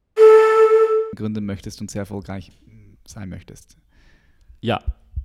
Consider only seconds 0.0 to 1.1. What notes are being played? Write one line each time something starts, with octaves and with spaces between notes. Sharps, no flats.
A4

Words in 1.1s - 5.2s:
gründen möchtest und sehr erfolgreich sein möchtest. Ja,